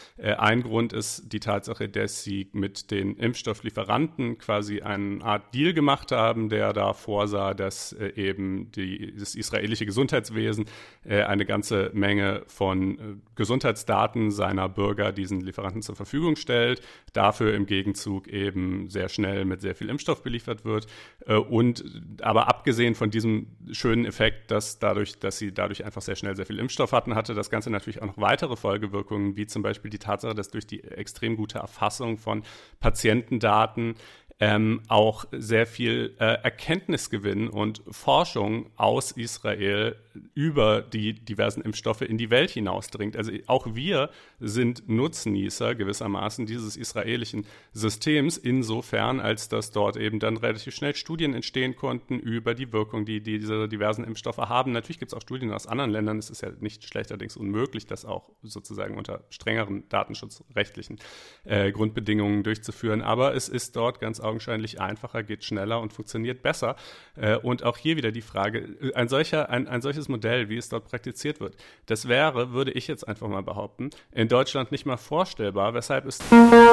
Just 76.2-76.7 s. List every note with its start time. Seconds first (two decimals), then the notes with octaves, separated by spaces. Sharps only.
76.32 A#3
76.52 A#3